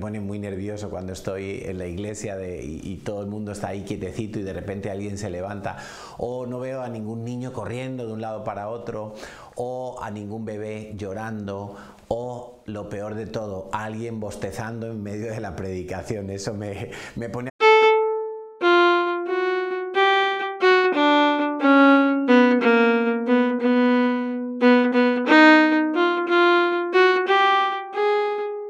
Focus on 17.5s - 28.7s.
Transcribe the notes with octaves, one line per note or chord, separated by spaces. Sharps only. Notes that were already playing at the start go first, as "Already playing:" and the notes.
A4
F4
F#4
G4
F#4
D4
C#4
B3
A#3
B3
B3
B3
B3
D#4
F4
F4
F#4
G4
G#4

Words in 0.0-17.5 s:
pone muy nervioso cuando estoy en la iglesia y, y todo el mundo está ahí quietecito y de repente alguien se levanta. O no veo a ningún niño corriendo de un lado para otro. O a ningún bebé llorando o lo peor de todo, alguien bostezando en medio de la predicación. Eso me, pone